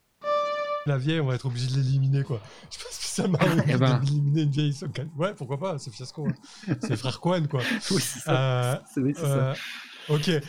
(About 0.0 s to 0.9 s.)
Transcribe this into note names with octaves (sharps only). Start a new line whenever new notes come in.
D5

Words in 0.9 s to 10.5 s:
la vieille, on va être obligé de l'éliminer quoi. Je pense que ça m'arrive Eh ben. d'éliminer une vieille. Ouais, pourquoi pas, c'est fiasco. hein. c'est frère Cohen quoi. Oui, c'est ça. Euh, C'est oui, c'est ça. Ok,